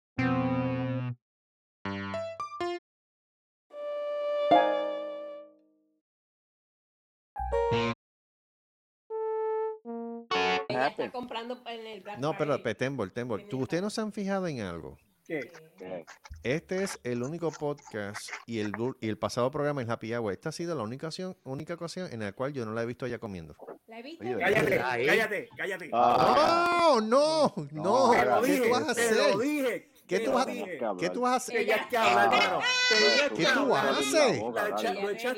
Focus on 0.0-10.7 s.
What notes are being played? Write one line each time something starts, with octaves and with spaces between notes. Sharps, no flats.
F2 B2 B3 C4
G2
E5
D6
F4
D5
D#4 C5 F5 G#5
B1 G5 G#5
A#4 C#5 A#5
A#2
A4
A#3
C#4 F#4 A4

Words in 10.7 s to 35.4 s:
está comprando en el No, pero. Tembol, Tembol. ¿tú- ¿Ustedes no se han fijado en algo? ¿Qué? ¿Qué? Este es el único podcast y el, y el pasado programa es Happy Hour. Esta ha sido la única ocasión, única ocasión en la cual yo no la he visto ella comiendo. ¿La he visto? Oye, Cállate, cállate, cállate. Ah, ¡No! ¡No! ¡No! Te lo ¿Qué dije, tú vas a Te lo hacer? dije. ¿Qué tú vas. ¿Qué tú vas a hacer? Tenías que hablar. Tenías ¿Qué tú haces?